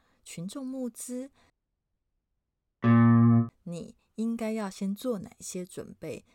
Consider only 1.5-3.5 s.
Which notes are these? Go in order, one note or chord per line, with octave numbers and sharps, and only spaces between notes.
A#2